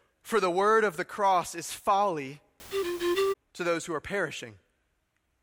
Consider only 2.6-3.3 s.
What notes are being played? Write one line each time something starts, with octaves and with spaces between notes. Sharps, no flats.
G4
F4
F4
G4